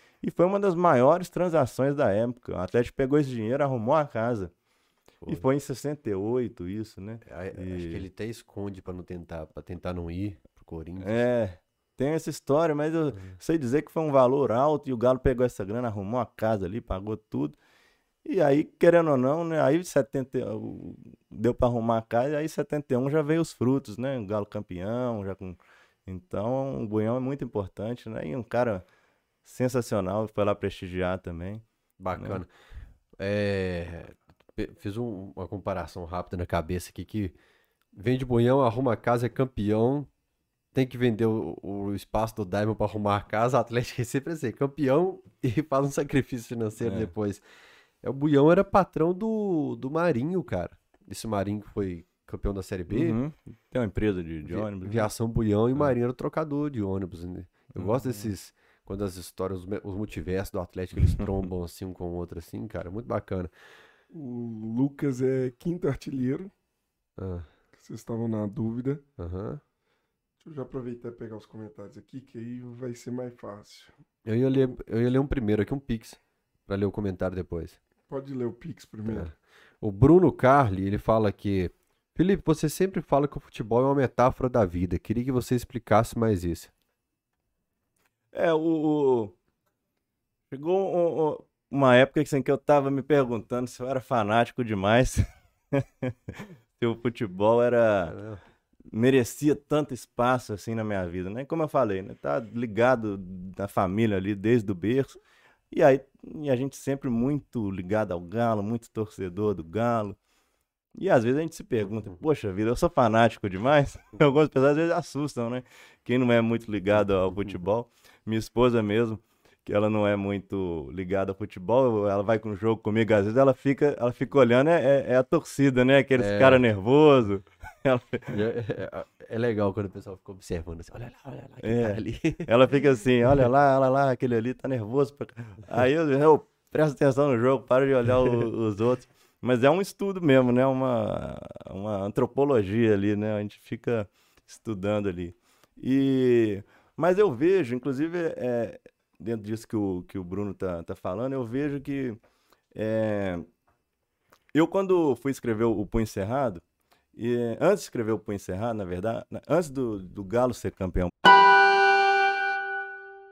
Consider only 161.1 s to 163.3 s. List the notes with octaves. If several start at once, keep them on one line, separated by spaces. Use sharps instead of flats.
G4 B5 F#6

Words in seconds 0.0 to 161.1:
e foi uma das maiores transações da época. O Atlético pegou esse dinheiro, arrumou a casa. Foi. E foi em 68 isso, né? É, e... Acho que ele até esconde para não tentar, para tentar não ir pro Corinthians. É, tem essa história, mas eu Uhum. sei dizer que foi um valor alto e o Galo pegou essa grana, arrumou a casa ali, pagou tudo. E aí, querendo ou não, né? Aí 70, o- deu pra arrumar a casa, e aí 71 já veio os frutos, né? O Galo campeão, já com. Então, o Buião é muito importante, né? E um cara sensacional, foi lá prestigiar também. Bacana. É, pe- fiz um- uma comparação rápida na cabeça aqui que vende buião, arruma a casa, é campeão, tem que vender o, o espaço do Diamond para arrumar a casa, o Atlético é sempre assim, campeão e faz um sacrifício financeiro É. depois. É, o Buião era patrão do, do Marinho, cara. Esse Marinho que foi campeão da Série B. Uhum. Tem uma empresa de, de ônibus. né? Viação Buião e o Ah. Marinho era o trocador de ônibus. né? Eu gosto Uhum. desses. Quando as histórias, os multiversos do Atlético, eles trombam assim um com o outro, assim, cara. Muito bacana. O Lucas é quinto artilheiro, Ah, vocês estavam na dúvida. aham. Deixa eu já aproveitar e pegar os comentários aqui, que aí vai ser mais fácil. Eu ia ler, eu ia ler um primeiro aqui, um Pix, pra ler o comentário depois. Pode ler o Pix primeiro. É. O Bruno Carli, ele fala que. Felipe, você sempre fala que o futebol é uma metáfora da vida. Queria que você explicasse mais isso. É, o. o- Chegou um- uma época assim, que eu tava me perguntando se eu era fanático demais. se o futebol era. merecia tanto espaço assim na minha vida, né? Como eu falei, né? Tá ligado da família ali desde o berço. E aí, e a gente sempre muito ligado ao Galo, muito torcedor do Galo. E às vezes a gente se pergunta, poxa vida, eu sou fanático demais? Algumas pessoas às vezes assustam, né? Quem não é muito ligado ao futebol, minha esposa mesmo, que ela não é muito ligada ao futebol, ela vai com o jogo comigo, às vezes ela fica, ela fica olhando, é, é- é a torcida, né? Aqueles É. cara nervoso. Ela, É, é- é legal quando o pessoal fica observando assim. Olha lá, olha lá, que É. cara ali. ela fica assim, olha lá, olha lá, aquele ali tá nervoso. pra ca-". Aí eu, eu presto atenção no jogo, paro de olhar o- os outros. Mas é um estudo mesmo, né? Uma, uma antropologia ali, né? A gente fica estudando ali. E, mas eu vejo, inclusive, é, dentro disso que o, que o Bruno tá, tá falando, eu vejo que é, eu, quando fui escrever o Punho Cerrado, e, antes de escrever o Punho Cerrado, na verdade, antes do, do Galo ser campeão